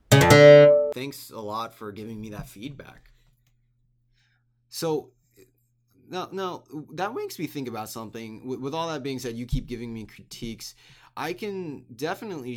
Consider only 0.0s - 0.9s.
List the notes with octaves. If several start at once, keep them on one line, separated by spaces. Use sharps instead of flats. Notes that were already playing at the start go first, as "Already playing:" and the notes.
C#3
F2
D3